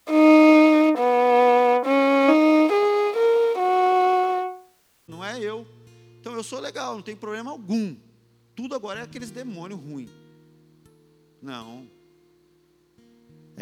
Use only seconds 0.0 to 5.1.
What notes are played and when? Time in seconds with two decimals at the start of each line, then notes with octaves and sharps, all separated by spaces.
0.11 D#4
0.98 B3
1.86 C#4
2.28 D#4
2.72 G#4
3.17 A#4
3.59 F#4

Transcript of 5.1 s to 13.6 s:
não é eu. Então eu sou legal, não tem problema algum. Tudo agora é aqueles demônios ruins. Não. É